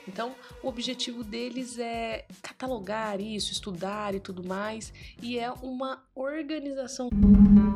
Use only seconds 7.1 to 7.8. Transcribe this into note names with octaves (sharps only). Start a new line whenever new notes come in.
G#3
G#3
G#3
G#3
G3